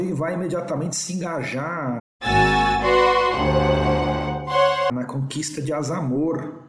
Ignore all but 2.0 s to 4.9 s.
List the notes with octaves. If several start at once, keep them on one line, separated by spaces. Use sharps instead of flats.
G#1 A#3 F#4 G#5 E6 A6
F#4 B4 D5 C6
G1 D2 C5 F#5
C5 C#5 F#5 C6